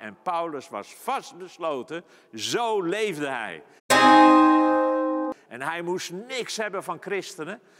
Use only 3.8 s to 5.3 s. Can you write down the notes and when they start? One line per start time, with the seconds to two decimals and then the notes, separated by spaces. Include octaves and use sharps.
3.90 C4 D#4 C5 G#5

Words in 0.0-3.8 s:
En Paulus was vastbesloten, zo leefde hij.